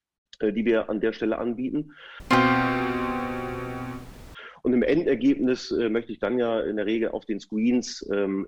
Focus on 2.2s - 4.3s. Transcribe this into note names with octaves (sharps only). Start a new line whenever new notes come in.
B2 C4 F4 G4